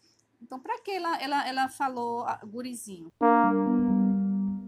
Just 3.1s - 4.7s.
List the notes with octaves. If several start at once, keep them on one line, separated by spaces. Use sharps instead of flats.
A#3 D4
G3
B3
G3